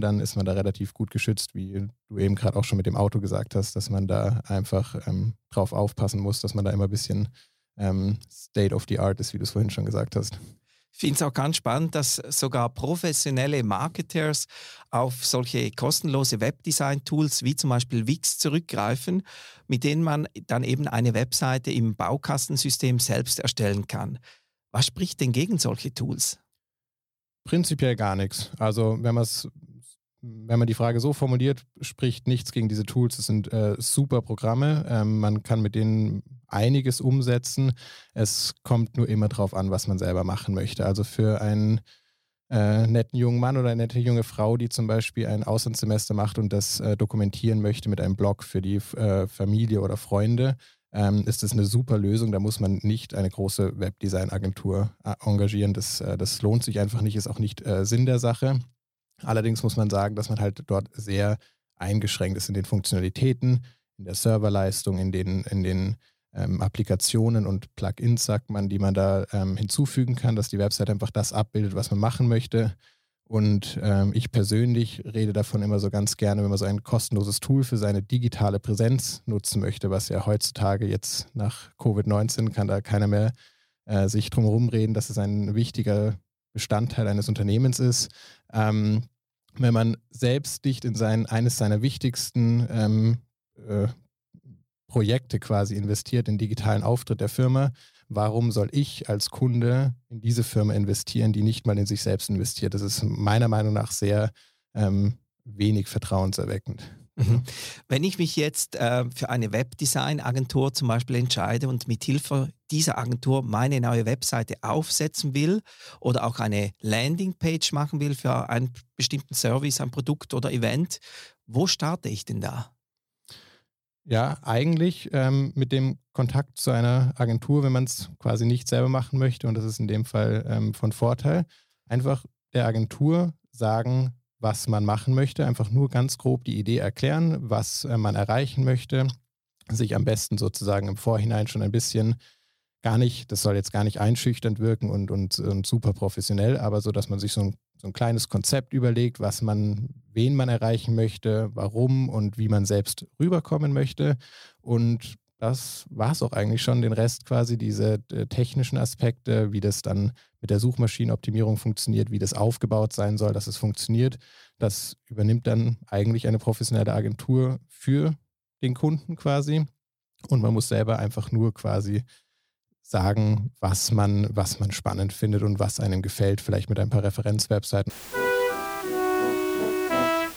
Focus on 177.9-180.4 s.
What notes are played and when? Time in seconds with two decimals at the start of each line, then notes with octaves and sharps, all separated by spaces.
178.13 C2 B2 A3 C4 G4 B4
178.48 G2 F#3 B3 E4 G4
178.83 G2 E3 B3 D#4 F#4
179.18 A2 E3 B3
179.54 G2 D#3 A3 C4
179.89 B2 G3 C4 E4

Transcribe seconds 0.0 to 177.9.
dann ist man da relativ gut geschützt, wie du eben gerade auch schon mit dem Auto gesagt hast, dass man da einfach ähm, drauf aufpassen muss, dass man da immer ein bisschen ähm, State of the Art ist, wie du es vorhin schon gesagt hast. Ich finde es auch ganz spannend, dass sogar professionelle Marketers auf solche kostenlose Webdesign-Tools wie zum Beispiel Wix zurückgreifen, mit denen man dann eben eine Webseite im Baukastensystem selbst erstellen kann. Was spricht denn gegen solche Tools? Prinzipiell gar nichts. Also wenn man es wenn man die Frage so formuliert, spricht nichts gegen diese Tools. Es sind äh, super Programme. Ähm, man kann mit denen einiges umsetzen. Es kommt nur immer darauf an, was man selber machen möchte. Also für einen äh, netten jungen Mann oder eine nette junge Frau, die zum Beispiel ein Auslandssemester macht und das äh, dokumentieren möchte mit einem Blog für die äh, Familie oder Freunde, ähm, ist das eine super Lösung. Da muss man nicht eine große Webdesign-Agentur äh, engagieren. Das, äh, das lohnt sich einfach nicht, ist auch nicht äh, Sinn der Sache. Allerdings muss man sagen, dass man halt dort sehr eingeschränkt ist in den Funktionalitäten, in der Serverleistung, in den, in den ähm, Applikationen und Plugins, sagt man, die man da ähm, hinzufügen kann, dass die Website einfach das abbildet, was man machen möchte. Und ähm, ich persönlich rede davon immer so ganz gerne, wenn man so ein kostenloses Tool für seine digitale Präsenz nutzen möchte, was ja heutzutage jetzt nach Covid-19 kann da keiner mehr äh, sich drum reden, dass es ein wichtiger Bestandteil eines Unternehmens ist. Ähm, wenn man selbst nicht in sein, eines seiner wichtigsten ähm, äh, Projekte quasi investiert, in digitalen Auftritt der Firma, warum soll ich als Kunde in diese Firma investieren, die nicht mal in sich selbst investiert? Das ist meiner Meinung nach sehr ähm, wenig vertrauenserweckend. Mhm. Wenn ich mich jetzt äh, für eine Webdesign-Agentur zum Beispiel entscheide und mit Hilfe dieser Agentur meine neue Webseite aufsetzen will oder auch eine Landingpage machen will für einen bestimmten Service, ein Produkt oder Event, wo starte ich denn da? Ja, eigentlich ähm, mit dem Kontakt zu einer Agentur, wenn man es quasi nicht selber machen möchte, und das ist in dem Fall ähm, von Vorteil, einfach der Agentur sagen, was man machen möchte, einfach nur ganz grob die Idee erklären, was äh, man erreichen möchte, sich am besten sozusagen im Vorhinein schon ein bisschen gar nicht, das soll jetzt gar nicht einschüchternd wirken und, und, und super professionell, aber so, dass man sich so ein, so ein kleines Konzept überlegt, was man, wen man erreichen möchte, warum und wie man selbst rüberkommen möchte. Und das war es auch eigentlich schon. Den Rest quasi, diese äh, technischen Aspekte, wie das dann mit der Suchmaschinenoptimierung funktioniert, wie das aufgebaut sein soll, dass es funktioniert, das übernimmt dann eigentlich eine professionelle Agentur für den Kunden quasi. Und man muss selber einfach nur quasi sagen, was man, was man spannend findet und was einem gefällt, vielleicht mit ein paar Referenzwebseiten